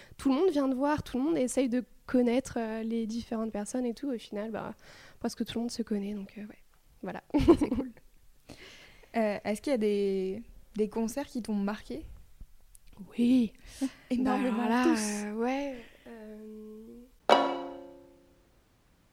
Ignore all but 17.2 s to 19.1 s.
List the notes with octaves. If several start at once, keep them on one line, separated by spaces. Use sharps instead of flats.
F3 C#4 B5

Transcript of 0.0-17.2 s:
tout le monde vient te voir, tout le monde essaye de connaître euh, les différentes personnes et tout. Au final, bah, presque tout le monde se connaît. Donc, ouais, voilà. C'est cool. Est-ce qu'il y a des, des concerts qui t'ont marqué? Oui. Énormément, Bah, alors là, tous. ouais.